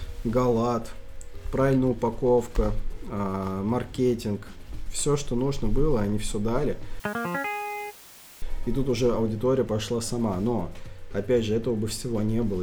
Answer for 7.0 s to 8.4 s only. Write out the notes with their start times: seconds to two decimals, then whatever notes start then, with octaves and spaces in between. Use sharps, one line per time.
7.05 G#3
7.15 A#3
7.25 F3
7.35 C#4
7.44 G#4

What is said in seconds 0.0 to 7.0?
галат, правильная упаковка, э, маркетинг, все, что нужно было, они все дали.